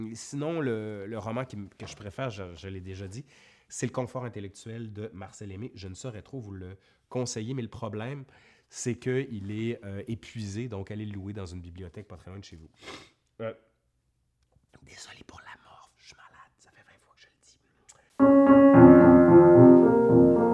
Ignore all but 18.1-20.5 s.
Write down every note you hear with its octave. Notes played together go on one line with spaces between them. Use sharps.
C#4
C#4
F2
F2
F3
C3
A#3
F2
A#3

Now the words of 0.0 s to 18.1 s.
Sinon, le, roman que je préfère, je l'ai déjà dit, c'est le confort intellectuel de Marcel Aimé. Je ne saurais trop vous le conseiller, mais le problème, c'est qu'il est euh, épuisé, donc allez le louer dans une bibliothèque pas très loin de chez vous. Euh, désolé pour la mort, je suis malade, ça fait 20 fois que je le dis.